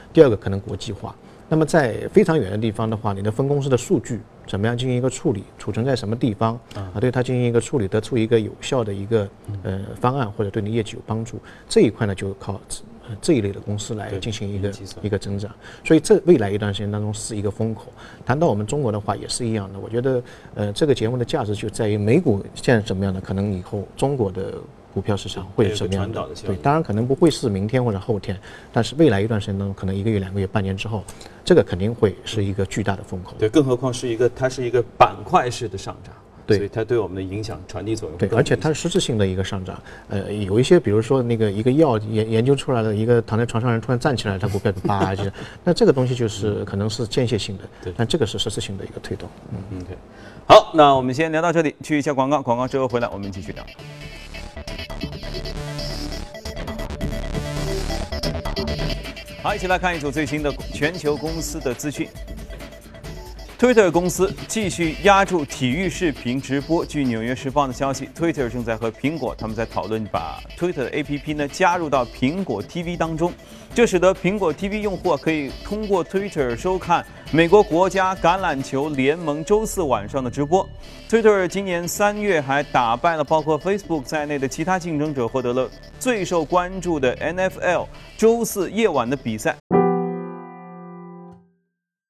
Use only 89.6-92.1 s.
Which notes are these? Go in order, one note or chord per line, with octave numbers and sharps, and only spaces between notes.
F3 B3 G4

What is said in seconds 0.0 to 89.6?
第二个可能国际化，那么在非常远的地方的话，你的分公司的数据怎么样进行一个处理，储存在什么地方啊？对它进行一个处理，得出一个有效的一个呃方案，或者对你业绩有帮助，这一块呢就靠。这一类的公司来进行一个一个增长，所以这未来一段时间当中是一个风口。谈到我们中国的话也是一样的，我觉得呃这个节目的价值就在于美股现在怎么样的，可能以后中国的股票市场会是什么样的？对，当然可能不会是明天或者后天，但是未来一段时间当中，可能一个月、两个月、半年之后，这个肯定会是一个巨大的风口。对，更何况是一个它是一个板块式的上涨。对所以它对我们的影响传递作用对，而且它是实质性的一个上涨。呃，有一些比如说那个一个药研研究出来了，一个躺在床上人突然站起来，它股票就啪 就，那这个东西就是可能是间歇性的，对但这个是实质性的一个推动。嗯。显 OK，好，那我们先聊到这里，去一下广告，广告之后回来我们继续聊。好，一起来看一组最新的全球公司的资讯。Twitter 公司继续压住体育视频直播。据《纽约时报》的消息，Twitter 正在和苹果他们在讨论把 Twitter 的 APP 呢加入到苹果 TV 当中，这使得苹果 TV 用户可以通过 Twitter 收看美国国家橄榄球联盟周四晚上的直播。Twitter 今年三月还打败了包括 Facebook 在内的其他竞争者，获得了最受关注的 NFL 周四夜晚的比赛。